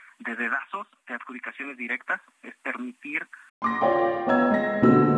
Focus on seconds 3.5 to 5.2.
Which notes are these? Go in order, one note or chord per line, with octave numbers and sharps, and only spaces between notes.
C6 D6 A#6
F4 C#5 D5 F5 G5
B3 C#5 D#5 A#5 E6 G#6
G#3 A#6
A#1 B2 D3 C4 F#4 E6